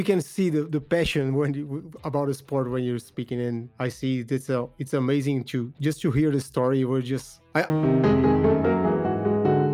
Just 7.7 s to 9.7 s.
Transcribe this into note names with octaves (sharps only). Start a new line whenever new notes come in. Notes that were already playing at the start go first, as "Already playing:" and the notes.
Already playing: D#3
C3
F2 G#3 G#4
D#3 G#3 G#4
F#2 A3 A4
F#3 A#3 A#4
E3 G#3 G#4
G#2 F#4
G#3 F#4
D3 F#4